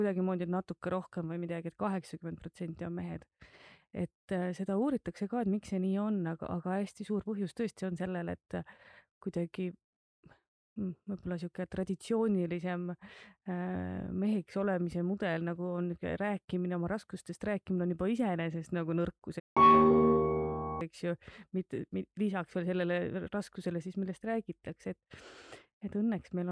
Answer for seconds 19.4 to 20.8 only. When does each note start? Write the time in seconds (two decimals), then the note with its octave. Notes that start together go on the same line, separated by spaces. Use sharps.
19.57 D#2 C#6
19.73 D#2
19.90 A#3